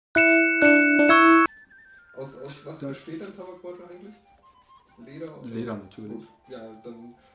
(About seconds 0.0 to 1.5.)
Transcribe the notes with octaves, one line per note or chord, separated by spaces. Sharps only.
E4 F#6 C#7 E7
D4 F#6 C#7 E7
D4
E4 C#6 E6 G#6 C#7 E7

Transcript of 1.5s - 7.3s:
Aus, aus was Da- besteht ein Tabakbeutel eigentlich? Leder? Oder? Leder natürlich. Ja, dann